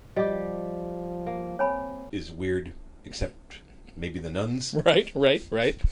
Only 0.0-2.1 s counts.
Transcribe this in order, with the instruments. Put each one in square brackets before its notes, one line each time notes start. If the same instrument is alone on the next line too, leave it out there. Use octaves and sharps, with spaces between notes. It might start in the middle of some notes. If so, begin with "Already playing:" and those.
[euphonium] F3 [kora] G3 G4 [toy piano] D#5
[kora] A#3
[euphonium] C4 [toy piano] C#5 G#5 B5